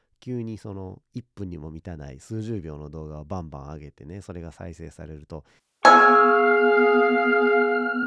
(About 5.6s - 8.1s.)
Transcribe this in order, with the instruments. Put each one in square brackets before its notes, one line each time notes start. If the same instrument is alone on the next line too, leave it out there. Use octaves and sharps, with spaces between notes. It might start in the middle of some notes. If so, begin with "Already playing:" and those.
[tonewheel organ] B3 F6 [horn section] G#4 F5 [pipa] G#5 [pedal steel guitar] C#6 E6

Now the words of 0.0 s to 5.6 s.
急にその1分にも満たない数十秒の動画をバンバン上げてねそれが再生されると